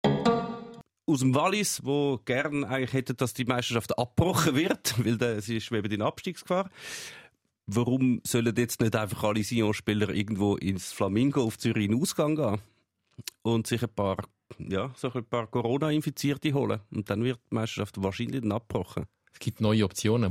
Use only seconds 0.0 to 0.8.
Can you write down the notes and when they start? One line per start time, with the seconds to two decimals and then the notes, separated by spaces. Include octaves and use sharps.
0.05 C#2
0.26 A#3